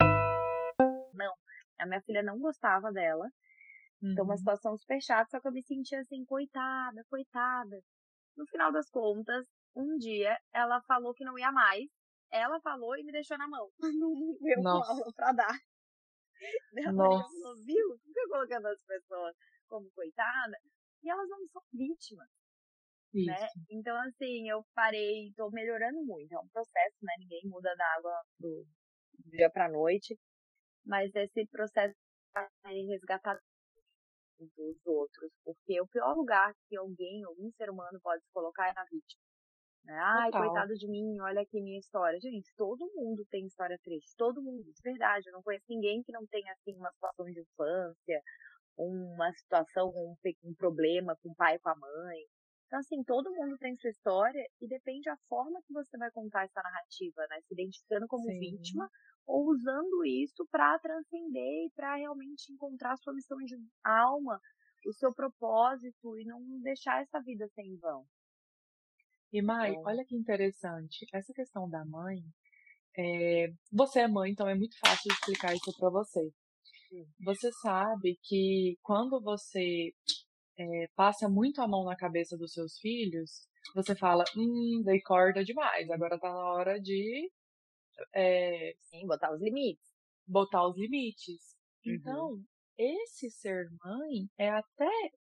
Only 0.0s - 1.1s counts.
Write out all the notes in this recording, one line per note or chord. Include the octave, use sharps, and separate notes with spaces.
G#1 B4 E5
C4